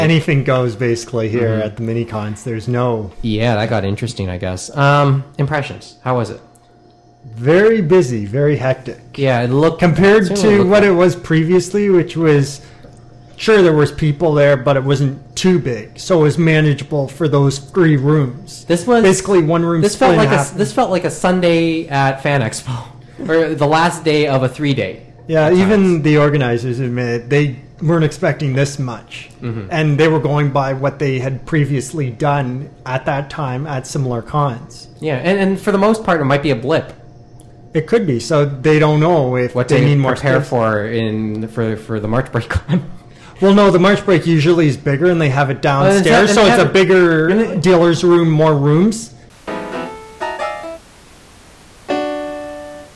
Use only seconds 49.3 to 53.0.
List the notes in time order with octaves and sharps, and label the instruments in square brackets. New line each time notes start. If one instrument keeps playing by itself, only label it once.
[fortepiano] F3 G3 G#3 B3 D#4 E4
E3 F3 B3 C4 E4 F#4
A4
E4 F#4 D#5 A5 A#5
D5 D#5 F5 G#5 D6 E6
E4
D4 F#4